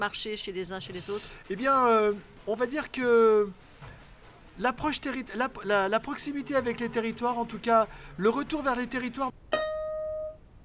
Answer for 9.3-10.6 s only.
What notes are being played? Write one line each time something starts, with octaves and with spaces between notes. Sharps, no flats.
D#5